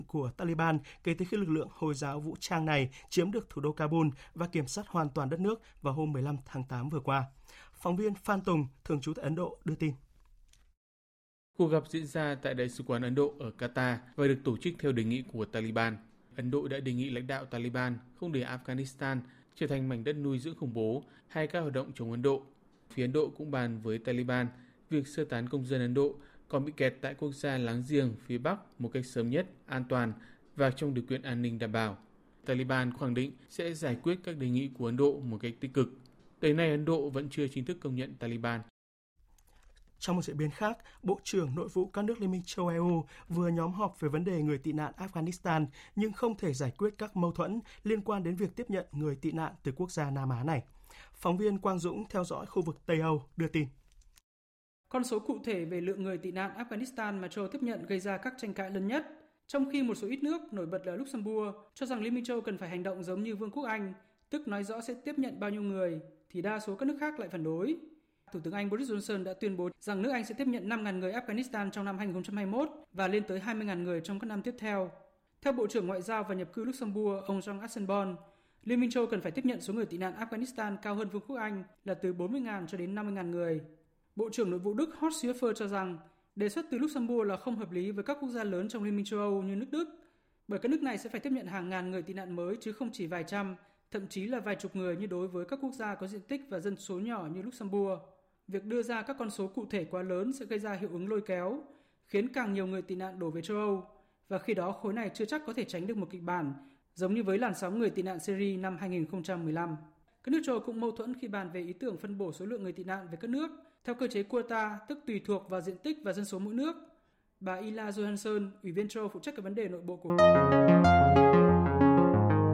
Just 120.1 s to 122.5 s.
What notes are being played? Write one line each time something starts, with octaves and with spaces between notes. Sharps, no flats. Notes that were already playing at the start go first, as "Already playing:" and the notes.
Already playing: F3
F2 D#5
C#3
C#4
F3
F2 F5
C#3
C#4 G#4
F3
F2
C#3
C#4
F3
G#2
D#3